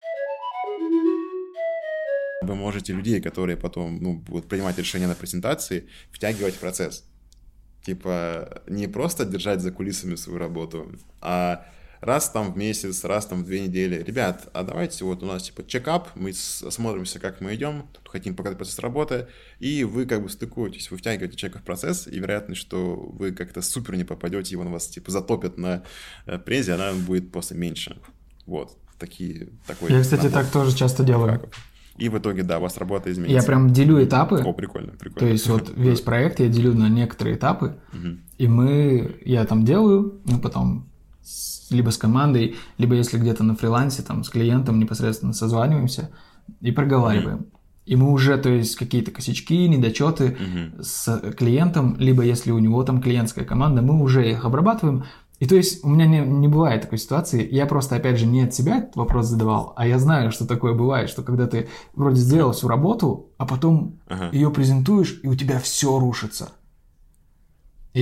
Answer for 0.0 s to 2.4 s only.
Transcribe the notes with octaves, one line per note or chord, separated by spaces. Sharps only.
E5
C#5
A5
B5
F#5
G#4
E4
E4
F#4
E5
D#5
C#5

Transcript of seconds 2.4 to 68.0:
вы можете людей, которые потом ну, будут принимать решения на презентации, втягивать в процесс. Типа, не просто держать за кулисами свою работу, а раз там в месяц, раз там в две недели. Ребят, а давайте вот у нас типа чекап, мы смотримся, как мы идем, хотим показать процесс работы, и вы как бы стыкуетесь, вы втягиваете человека в процесс, и вероятность, что вы как-то супер не попадете, и он вас типа затопит на э, презе, она будет просто меньше. Вот. такие, такой... Я, кстати, так тоже часто делаю. И в итоге, да, у вас работа изменится. Я прям делю этапы. О, прикольно, прикольно. То есть вот весь проект я делю на некоторые этапы, и мы, я там делаю, мы потом либо с командой, либо если где-то на фрилансе, там с клиентом непосредственно созваниваемся и проговариваем. И мы уже, то есть, какие-то косячки, недочеты угу. с клиентом, либо если у него там клиентская команда, мы уже их обрабатываем. И то есть у меня не, не бывает такой ситуации. Я просто, опять же, не от себя этот вопрос задавал, а я знаю, что такое бывает, что когда ты вроде сделал всю работу, а потом ага. ее презентуешь, и у тебя все рушится. И